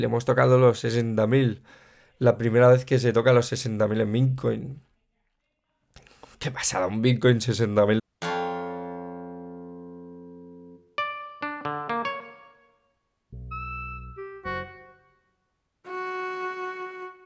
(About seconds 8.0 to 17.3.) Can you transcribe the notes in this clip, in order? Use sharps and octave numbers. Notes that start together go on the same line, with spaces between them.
F2 F4 C#5
D5
D4
D3
A#3
C#5
B1
E6
G4
F#1 F#2 F#4 C5
F#4